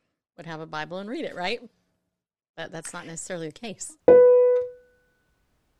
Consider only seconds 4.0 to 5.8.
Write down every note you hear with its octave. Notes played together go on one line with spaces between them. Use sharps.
B4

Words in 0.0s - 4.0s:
would have a Bible and read it, right? But that's not necessarily the case.